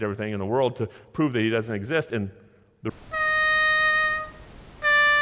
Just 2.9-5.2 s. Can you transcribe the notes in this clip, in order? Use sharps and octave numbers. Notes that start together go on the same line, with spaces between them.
D#5
D5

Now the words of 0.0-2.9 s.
everything in the world to prove that He doesn't exist. And the